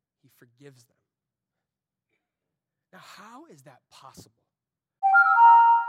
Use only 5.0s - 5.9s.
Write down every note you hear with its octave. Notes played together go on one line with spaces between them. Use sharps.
G5
F6
E6
A#5